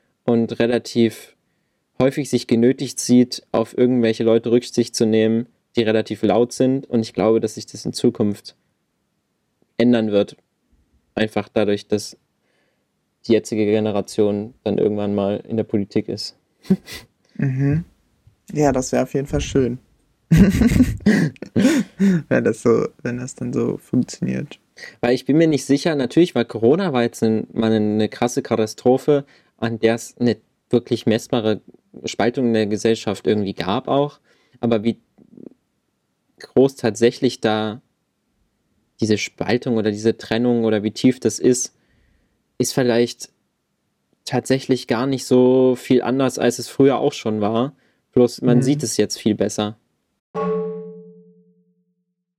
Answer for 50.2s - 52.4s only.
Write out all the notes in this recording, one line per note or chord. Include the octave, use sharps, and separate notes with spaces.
F3 F#3 A4 G#5 C#6